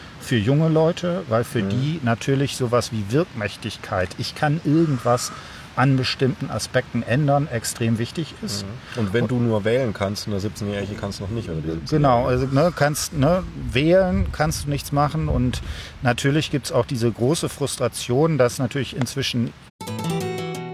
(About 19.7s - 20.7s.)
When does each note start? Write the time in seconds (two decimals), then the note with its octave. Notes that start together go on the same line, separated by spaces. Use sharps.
19.81 A4
19.87 A2 B4
19.99 A4
20.04 E3
20.10 G4
20.20 A2 F#4
20.38 E3
20.55 B2